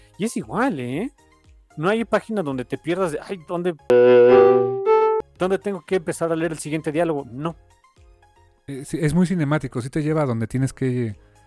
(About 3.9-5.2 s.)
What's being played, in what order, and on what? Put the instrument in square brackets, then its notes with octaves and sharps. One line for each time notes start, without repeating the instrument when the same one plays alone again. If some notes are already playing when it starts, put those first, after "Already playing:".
Already playing: [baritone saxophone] B2
[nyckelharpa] G4
A4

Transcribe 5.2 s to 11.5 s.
¿dónde tengo que empezar a leer el siguiente diálogo? No. Es muy cinemático, sí te lleva a donde tienes que...